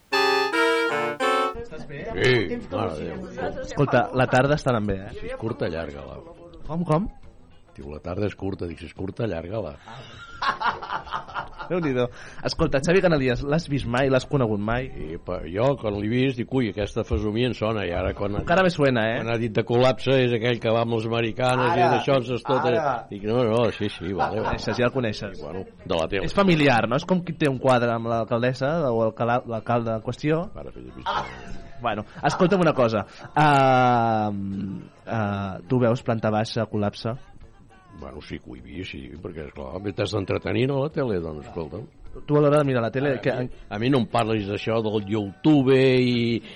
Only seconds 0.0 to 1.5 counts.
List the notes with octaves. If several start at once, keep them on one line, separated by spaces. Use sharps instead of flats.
C#3 G4 G#4 G#5 A5
E4 A#4
A#2 D3
C4 C#4 F#4 A4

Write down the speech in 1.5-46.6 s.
Estàs bé? Sí, mare de Déu. Escolta, la tarda està anant bé, eh? Si és curta, llarga-la. Com, com? Diu, la tarda és curta. Dic, si és curta, llarga-la. déu nhi Escolta, Xavi Canalies, l'has vist mai, l'has conegut mai? I pa, jo, quan l'he vist, dic, ui, aquesta fesomia em sona. I ara, quan, Encara me suena, eh? quan ha dit de col·lapse, és aquell que va amb les americanes Ara, i d'això és tot... ara. Dic, no, no, sí, sí, vale. El coneixes, ja el coneixes. Bueno, de la tele. És familiar, no? És com qui té un quadre amb l'alcaldessa o l'alcalde en qüestió. Ara, fill de pista. Bueno, escolta'm una cosa. Uh, uh, tu veus planta baixa, col·lapse? Bueno, sí que ho he vist, sí, perquè, esclar, t'has d'entretenir a la tele, doncs, escolta'm. Tu a l'hora de mirar la tele... Que, A mi, a mi no em parlis d'això del YouTube i,